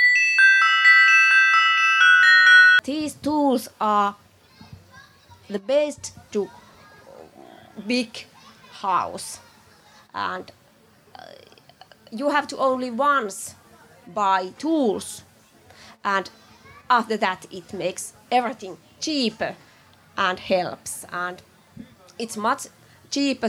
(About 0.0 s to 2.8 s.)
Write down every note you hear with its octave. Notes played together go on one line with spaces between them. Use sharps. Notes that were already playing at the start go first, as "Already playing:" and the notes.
Already playing: B6
E7
G6
E6
B6
E7
G6
E6
E7
F#6
A#6
F#6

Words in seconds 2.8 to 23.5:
these tools are the best to big house. And uh, you have to only once buy tools. And after that it makes everything cheaper and helps. And it's much cheaper